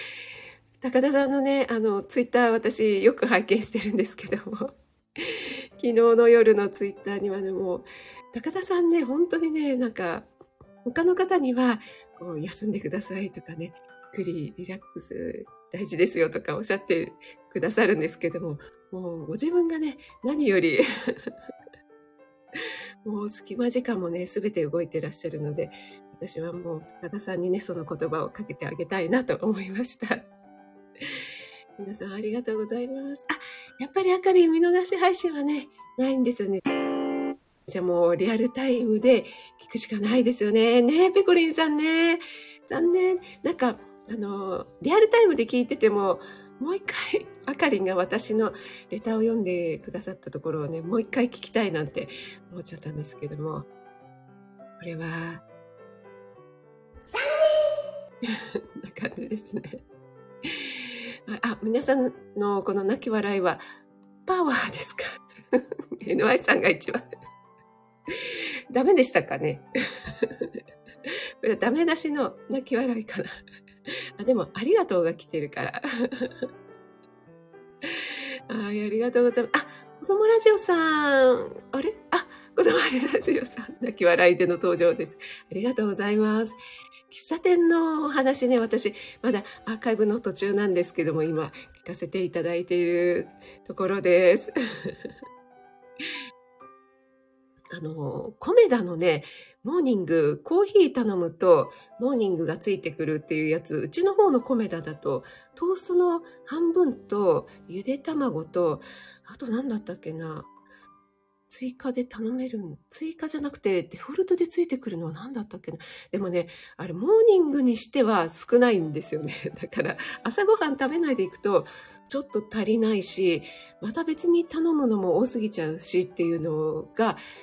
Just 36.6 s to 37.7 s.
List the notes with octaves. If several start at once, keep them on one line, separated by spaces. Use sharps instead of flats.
C#4 F4 G4 A4 C5 D5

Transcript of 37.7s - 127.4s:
じゃあもうリアルタイムで聞くしかないですよね。ねえ、ペコリンさんね。残念。なんか、あの、リアルタイムで聞いてても、もう一回、あかりんが私のレターを読んでくださったところをね、もう一回聞きたいなんて思っちゃったんですけども、これは、残念 な感じですね。あ、皆さんのこの泣き笑いは、パワーですか？?NY さんが一番。ダメでしたかね？これはダメ出しの泣き笑いかな。あでも、ありがとうが来てるから。はい、ありがとうございます。あ、子供ラジオさん。あれ？あ、子供ラジオさん。泣き笑いでの登場です。ありがとうございます。喫茶店のお話ね、私、まだアーカイブの途中なんですけども、今、聞かせていただいているところです。あの、コメダのね、モーニング、コーヒー頼むと、モーニングがついてくるっていうやつ、うちの方のコメダだと、トーストの半分と、ゆで卵と、あと何だったっけな、追加で頼める追加じゃなくて、デフォルトでついてくるのは何だったっけな。でもね、あれ、モーニングにしては少ないんですよね。だから、朝ごはん食べないでいくと、ちょっと足りないし、また別に頼むのも多すぎちゃうしっていうのが、